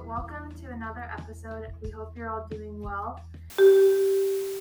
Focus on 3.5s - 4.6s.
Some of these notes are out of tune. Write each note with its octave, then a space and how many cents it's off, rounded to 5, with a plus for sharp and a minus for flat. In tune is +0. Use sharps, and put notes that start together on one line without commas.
G4 -10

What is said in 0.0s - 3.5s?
Welcome to another episode. We hope you're all doing well.